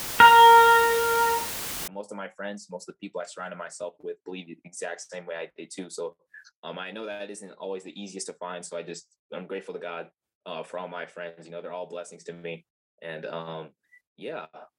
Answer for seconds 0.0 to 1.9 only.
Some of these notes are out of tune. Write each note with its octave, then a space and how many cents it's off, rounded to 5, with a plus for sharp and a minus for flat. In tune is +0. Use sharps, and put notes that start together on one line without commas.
A#4 -10